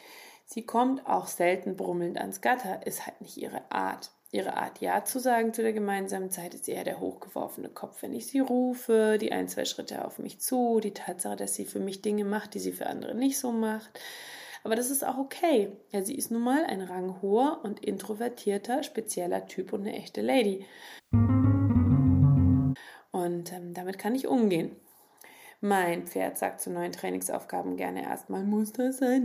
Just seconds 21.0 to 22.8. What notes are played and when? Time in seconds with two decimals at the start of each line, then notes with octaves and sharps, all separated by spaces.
21.13 G#2 A#3
21.29 C4
21.44 G#2 C#4
21.69 A#3
21.75 F#2 B3
21.86 C#4
21.90 C#3 C4
22.07 F#2
22.22 C#3
22.37 F#2 C4
22.53 C#3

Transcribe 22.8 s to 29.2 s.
Und ähm, damit kann ich umgehen. Mein Pferd sagt zu neuen Trainingsaufgaben gerne erstmal, muss das sein?